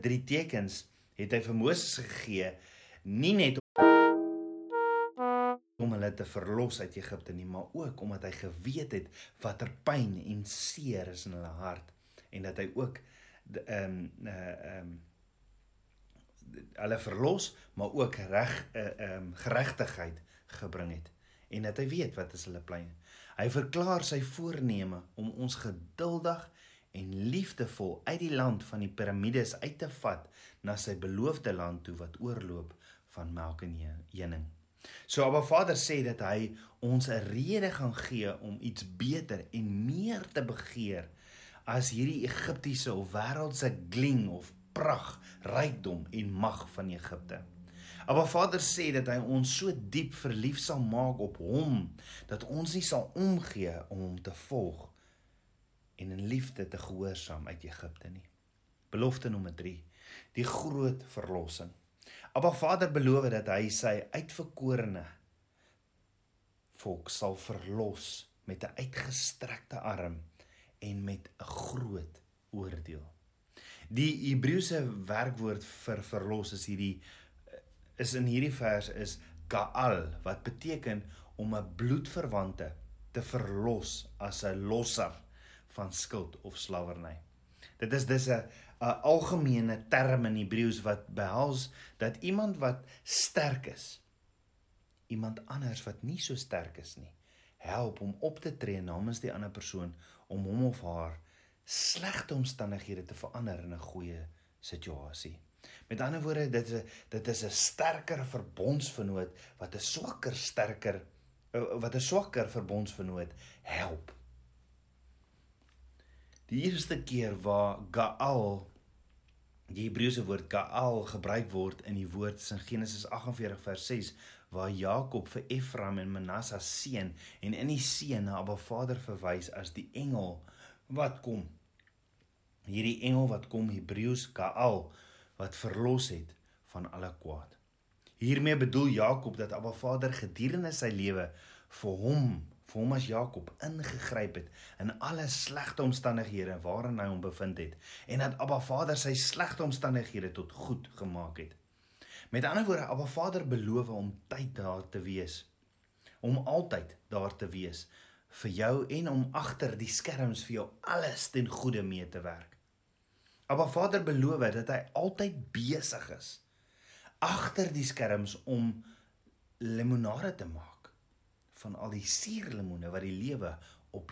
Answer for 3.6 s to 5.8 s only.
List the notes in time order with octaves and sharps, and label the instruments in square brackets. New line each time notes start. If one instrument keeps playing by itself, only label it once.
[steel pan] E4 G#4 D#5 G5 [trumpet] A#4
[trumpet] A#4
B3